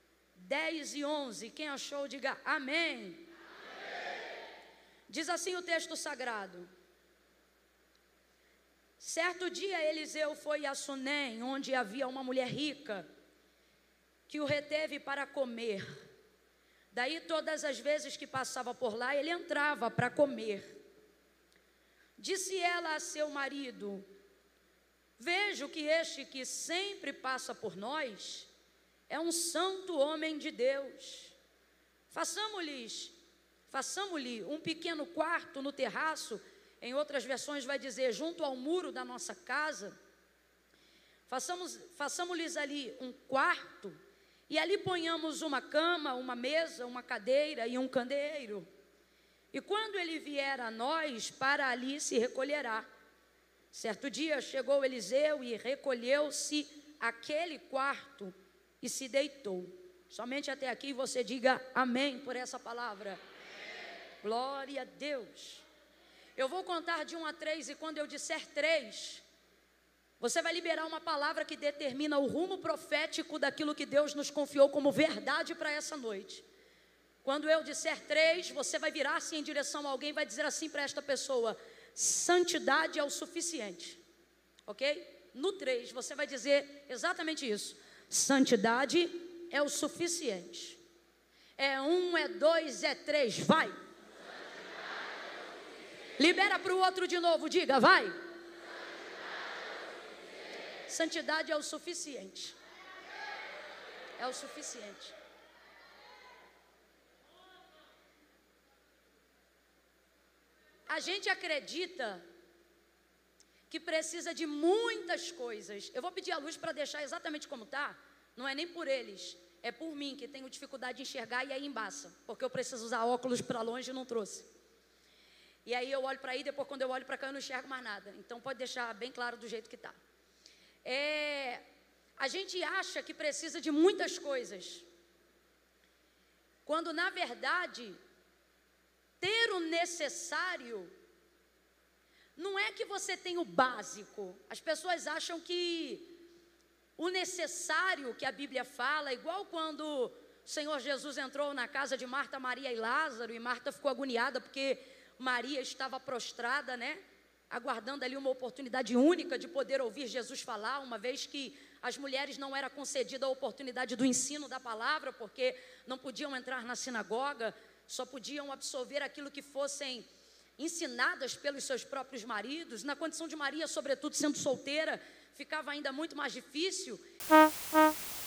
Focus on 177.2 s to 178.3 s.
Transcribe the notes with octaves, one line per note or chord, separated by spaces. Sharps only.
D#4
D#4